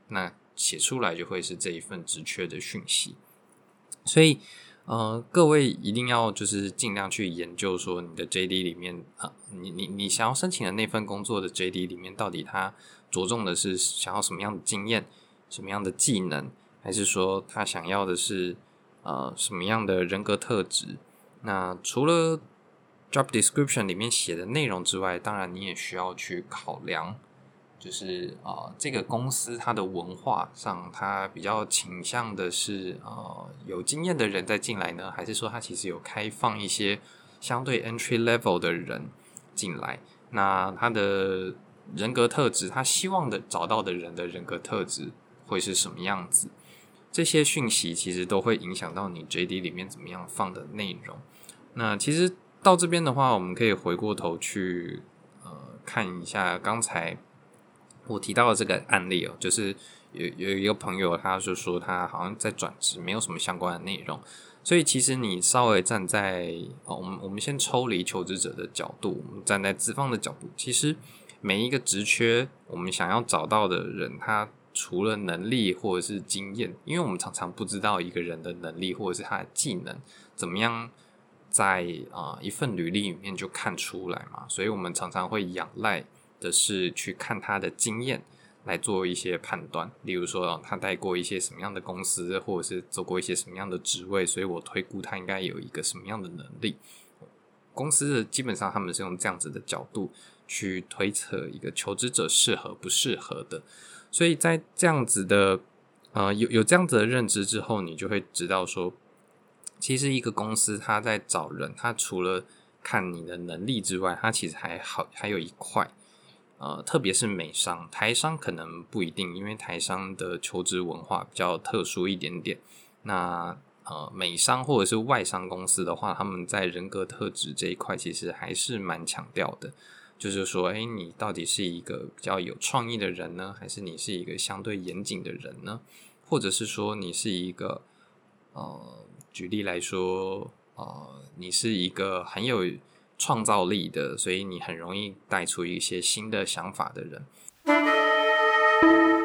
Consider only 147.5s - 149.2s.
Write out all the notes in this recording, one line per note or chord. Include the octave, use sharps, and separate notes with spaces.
D4 E4
A4 D#5
E4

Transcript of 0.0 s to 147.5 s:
那写出来就会是这一份职缺的讯息。所以，呃，各位一定要就是尽量去研究说你的 JD 里面啊，你你你想要申请的那份工作的 JD 里面，到底它 着重的是想要什么样的经验，什么样的技能，还是说他想要的是呃什么样的人格特质？那除了 job description 里面写的内容之外，当然你也需要去考量，就是啊、这个公司它的文化上，它比较倾向的是呃有经验的人再进来呢，还是说它其实有开放一些 相对 entry level 的人 进来？那他的人格特质，他希望的找到的人的人格特质会是什么样子？这些讯息其实都会影响到你 JD 里面怎么样放的内容。那其实到这边的话，我们可以回过头去呃看一下刚才我提到的这个案例哦，就是有有一个朋友，他就说他好像在转职，没有什么相关的内容。所以其实你稍微站在呃我们我们先抽离求职者的角度，我们站在资方的角度，其实每一个职缺，我们想要找到的人，他除了能力或者是经验，因为我们常常不知道一个人的能力或者是他的技能怎么样。在啊、一份履历里面就看出来嘛，所以我们常常会仰赖的是去看他的经验来做一些判断。例如说，他带过一些什么样的公司，或者是做过一些什么样的职位，所以我推估他应该有一个什么样的能力。公司基本上他们是用这样子的角度去推测一个求职者适合不适合的。所以在这样子的呃有有这样子的认知之后，你就会知道说。其实一个公司，他在找人，他除了看你的能力之外，他其实还好还有一块，呃，特别是美商、台商可能不一定，因为台商的求职文化比较特殊一点点。那呃，美商或者是外商公司的话，他们在人格特质这一块其实还是蛮强调的，就是说，哎，你到底是一个比较有创意的人呢，还是你是一个相对严谨的人呢？或者是说你是一个呃。举例来说，呃，你是一个很有创造力的，所以你很容易带出一些新的想法的人。